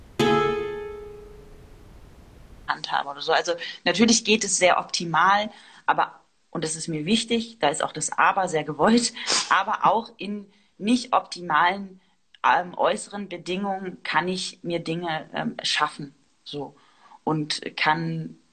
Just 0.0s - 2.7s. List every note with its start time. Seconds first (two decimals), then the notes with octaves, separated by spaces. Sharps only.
0.19 G#4 A4